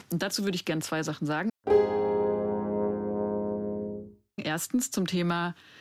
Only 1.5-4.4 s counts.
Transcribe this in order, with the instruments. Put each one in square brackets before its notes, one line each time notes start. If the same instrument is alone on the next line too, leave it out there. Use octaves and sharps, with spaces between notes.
[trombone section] A#1 F2 G#2 [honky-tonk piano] G4 G#4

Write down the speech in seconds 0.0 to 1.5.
Und dazu würde ich gerne zwei Sachen sagen.